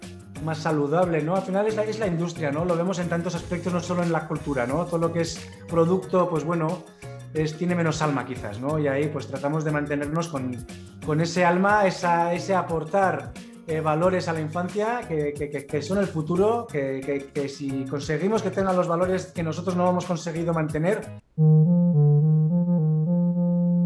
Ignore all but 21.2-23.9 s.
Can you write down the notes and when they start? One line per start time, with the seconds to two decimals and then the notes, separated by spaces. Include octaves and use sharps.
21.37 D#3
21.66 F3
21.93 D3
22.21 D#3
22.50 F3
22.66 F3
22.78 D#3
23.06 F3
23.34 F3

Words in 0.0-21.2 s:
más saludable, ¿no? Al final es la, es la industria, ¿no? Lo vemos en tantos aspectos, no solo en la cultura, ¿no? Todo lo que es producto, pues bueno, es, tiene menos alma quizás, ¿no? Y ahí pues tratamos de mantenernos con, con ese alma, esa, ese aportar eh, valores a la infancia que, que- que- son el futuro, que- que si conseguimos que tengan los valores que nosotros no hemos conseguido mantener,